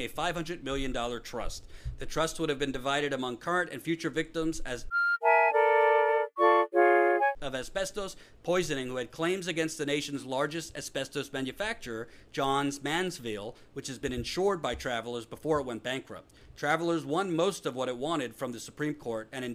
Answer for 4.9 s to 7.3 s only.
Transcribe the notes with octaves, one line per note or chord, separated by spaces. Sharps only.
F6
A#4 E5 G#5 A5
A4 A#4 D5
F4 A4 D5 C#6
F4 G#4 C#5
C#5 G#5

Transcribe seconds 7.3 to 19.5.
of asbestos poisoning who had claims against the nation's largest asbestos manufacturer, Johns Manville, which has been insured by Travelers before it went bankrupt. Travelers won most of what it wanted from the Supreme Court, and in